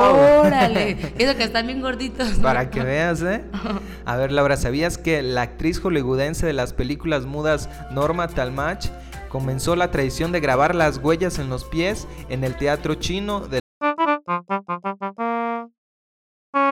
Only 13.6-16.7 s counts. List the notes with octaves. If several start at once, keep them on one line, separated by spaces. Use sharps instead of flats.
D4
E4
D4
F3
G3
F3
G3
G3
A#3
C#4